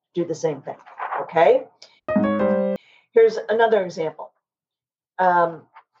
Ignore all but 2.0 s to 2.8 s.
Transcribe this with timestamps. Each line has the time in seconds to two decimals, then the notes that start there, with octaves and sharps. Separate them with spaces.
2.08 D#5
2.16 G#2
2.24 C#5
2.39 G3 C5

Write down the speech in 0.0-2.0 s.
do the same thing. Okay.